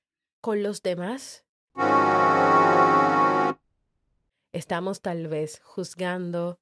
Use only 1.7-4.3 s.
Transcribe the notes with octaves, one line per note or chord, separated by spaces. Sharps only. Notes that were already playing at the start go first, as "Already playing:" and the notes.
G#2 D#3 F3 C4 C#4 F#4